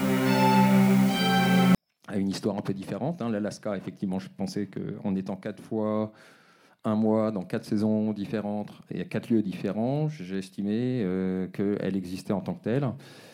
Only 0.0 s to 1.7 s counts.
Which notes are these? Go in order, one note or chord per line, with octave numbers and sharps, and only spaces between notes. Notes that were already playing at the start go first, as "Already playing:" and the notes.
Already playing: C3 G3
A5
C3 F#3 A3 G5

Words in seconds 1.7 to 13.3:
a une histoire un peu différente. Hein. L'Alaska, effectivement, je pensais qu'en étant quatre fois un mois dans quatre saisons différentes et à quatre lieux différents, j'ai estimé qu'elle existait en tant que telle.